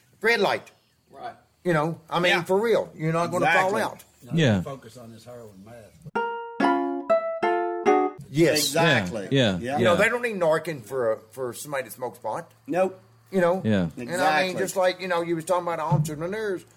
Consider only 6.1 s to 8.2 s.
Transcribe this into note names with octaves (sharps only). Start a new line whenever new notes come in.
A#4
C#4 F4 B5
E5
F4 A4
D4 F#4 G#4